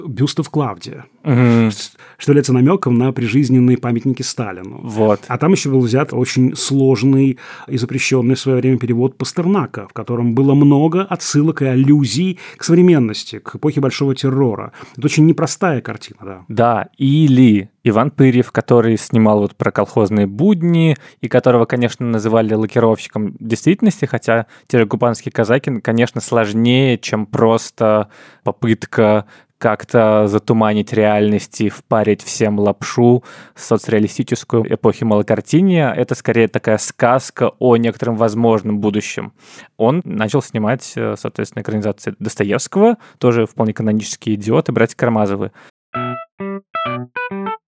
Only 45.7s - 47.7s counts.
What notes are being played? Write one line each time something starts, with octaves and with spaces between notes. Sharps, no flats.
B2 E5
G3
E5
B2 D5
B4
G3
A4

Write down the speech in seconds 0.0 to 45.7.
бюстов Клавдия, угу. что является намеком на прижизненные памятники Сталину. Вот. А там еще был взят очень сложный и запрещенный в свое время перевод Пастернака, в котором было много отсылок и аллюзий к современности, к эпохе Большого террора. Это очень непростая картина, да. Да, или Иван Пырьев, который снимал вот про колхозные будни, и которого, конечно, называли лакировщиком действительности, хотя терекупанские казаки, конечно, сложнее, чем просто попытка как-то затуманить реальность и впарить всем лапшу соцреалистическую эпохи малокартиния. Это скорее такая сказка о некотором возможном будущем. Он начал снимать, э, соответственно, экранизации Достоевского, тоже вполне канонические идиоты, братья Кармазовы.